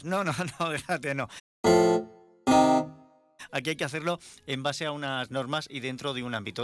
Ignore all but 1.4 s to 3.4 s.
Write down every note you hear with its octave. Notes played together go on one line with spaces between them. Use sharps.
A2 F3
C3 D#3